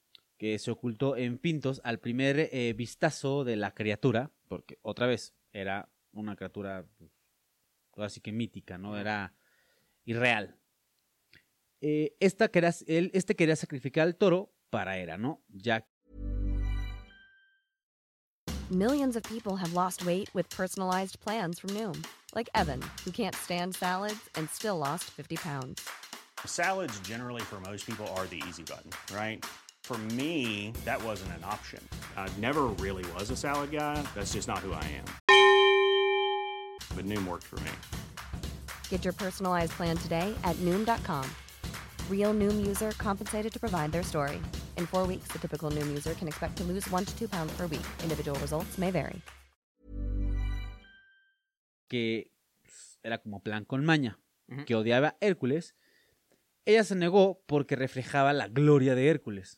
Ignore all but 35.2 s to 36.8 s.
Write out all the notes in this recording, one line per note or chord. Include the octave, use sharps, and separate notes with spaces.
G4 G#5 D7 G7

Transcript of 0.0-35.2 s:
que se ocultó en Pintos al primer eh, vistazo de la criatura, porque otra vez era una criatura, pues, así que mítica, ¿no? Era irreal. Eh, esta quería, él, este quería sacrificar al toro para Hera, ¿no? Ya Millions of people have lost weight with personalized plans from Noom, like Evan, who can't stand salads and still lost 50 pounds. Salads, generally, for most people, are the easy button, right? For me, that wasn't an option. I never really was a salad guy. That's just not who I am.